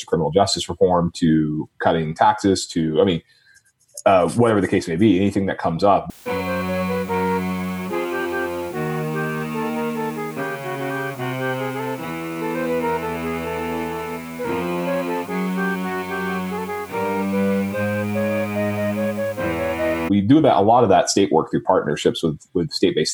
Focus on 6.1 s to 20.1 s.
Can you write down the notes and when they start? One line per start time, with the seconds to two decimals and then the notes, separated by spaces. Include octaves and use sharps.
6.26 F#2 F#3 B4
6.46 C5
6.67 C#5
6.88 B4
7.08 F#2 F#3 A#4
7.89 F2 F3 G#4
8.11 G4
8.31 G4
8.72 D#2 D#3 F#4
9.13 G4
9.54 A4
9.74 A#4
9.95 A4
10.16 G#4
10.36 C#3 G4
10.63 F#4
10.79 F#4
10.90 G4
11.17 C3 F#4
11.38 G4
11.59 G#4
11.74 G#4
11.79 A4
12.00 E2 E3
12.40 A4
12.55 C5
12.68 B4
12.82 A#4
13.02 A4
13.23 G#4
13.44 A4
14.39 B4
14.45 F2 F3 A#4
14.86 C#5
15.07 A4
15.27 F#2 F#3 G#4
15.55 G4
15.82 F#4
16.09 G4
16.50 G#4
16.58 A4
16.67 G#4
16.91 G2 G3 A#4
17.32 B4
17.73 G#2 G#3 C5
18.15 C#5
18.55 D#5
18.76 D#5
18.96 C#5
19.17 C#5
19.37 E2 E3 C5
19.58 C#5
19.78 D#5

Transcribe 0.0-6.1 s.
to criminal justice reform to cutting taxes to, I mean, uh, whatever the case may be, anything that comes up.